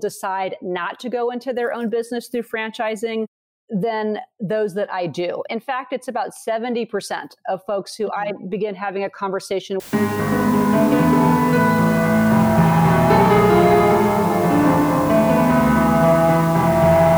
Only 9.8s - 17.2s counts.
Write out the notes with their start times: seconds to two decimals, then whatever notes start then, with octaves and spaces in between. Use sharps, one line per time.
9.93 G#2 G#3
10.19 G#1
10.32 B3
10.45 G#1
10.53 G#3
10.73 D3 A3
10.92 B3
10.99 E2
11.13 A4
11.25 E2
11.32 B4
11.52 A2 B4
11.78 A1
12.05 A2
12.31 F1
12.57 E2
12.85 B2
13.10 B1 A4
13.30 G#4
13.37 B1
13.50 F4
13.64 B1
13.70 G#4
13.90 G#2 A4
14.10 A4
14.17 F3
14.30 F4
14.43 A1
14.50 D4
14.64 C4
14.69 E2 D4
14.90 C4
14.96 E2
15.09 A3
15.23 E2
15.30 B3
15.50 D2
15.76 E3
16.02 E3
16.28 E3
16.55 F1
16.82 E2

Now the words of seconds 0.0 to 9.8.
decide not to go into their own business through franchising than those that I do. In fact, it's about 70% of folks who I mm-hmm. begin having a conversation